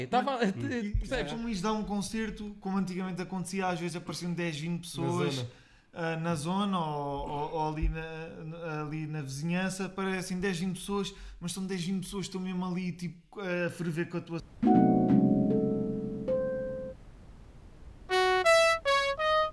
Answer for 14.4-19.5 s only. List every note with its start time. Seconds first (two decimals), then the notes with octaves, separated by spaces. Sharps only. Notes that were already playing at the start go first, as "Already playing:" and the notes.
14.63 A3 B3 C4 D#4 F#4 F#5
14.74 C3 F#3 C4 D4
15.09 C#3 F#3 G#3 C#4
15.50 A4
16.28 C5
18.10 F#4
18.44 E5
18.86 C#5
19.18 D#5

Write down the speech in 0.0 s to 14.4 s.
Estava, É percebes? como isto dá um concerto, como antigamente acontecia, às vezes apareciam 10, 20 pessoas zona. ah, na zona ou, ou- ou ali, na, ali na vizinhança, parecem 10, 20 pessoas, mas são 10, 20 pessoas que estão mesmo ali tipo, a ferver com a tua